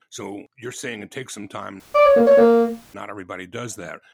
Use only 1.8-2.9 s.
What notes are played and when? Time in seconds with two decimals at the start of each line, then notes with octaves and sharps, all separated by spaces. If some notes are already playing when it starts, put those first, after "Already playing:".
1.95 D5
2.05 C#5
2.16 A#3
2.27 C#5
2.37 A#3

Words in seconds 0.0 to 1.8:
So you're saying it takes some time.